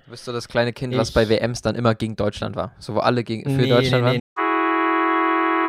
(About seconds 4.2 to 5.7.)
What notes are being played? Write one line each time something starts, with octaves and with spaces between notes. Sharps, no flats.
E4 F#4 G#4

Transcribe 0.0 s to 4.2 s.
Bist du das kleine Kind, ich, was bei WMs dann immer gegen Deutschland war? So, wo alle gegen, für nee, Deutschland nee, waren?